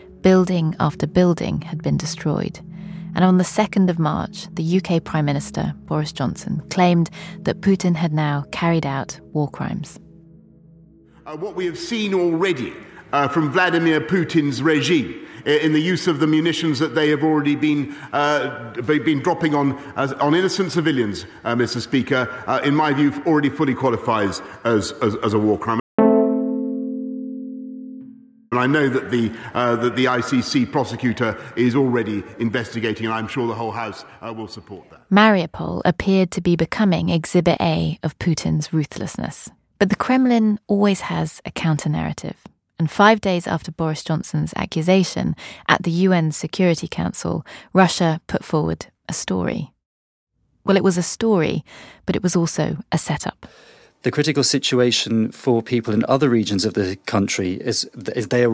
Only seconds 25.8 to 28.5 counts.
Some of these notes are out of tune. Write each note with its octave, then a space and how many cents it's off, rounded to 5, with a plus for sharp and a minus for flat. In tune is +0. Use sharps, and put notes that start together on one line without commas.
A3 +0 C4 +0